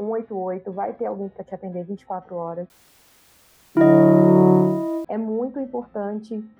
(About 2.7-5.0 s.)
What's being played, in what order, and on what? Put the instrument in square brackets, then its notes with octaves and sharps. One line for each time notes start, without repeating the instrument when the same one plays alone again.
[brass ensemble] D3 F#3 [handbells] E4 D#5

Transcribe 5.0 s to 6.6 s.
É muito importante